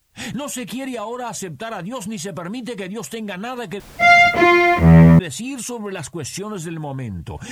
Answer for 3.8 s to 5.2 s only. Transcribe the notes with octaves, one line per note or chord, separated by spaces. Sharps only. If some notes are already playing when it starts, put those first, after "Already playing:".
F5
F4
E2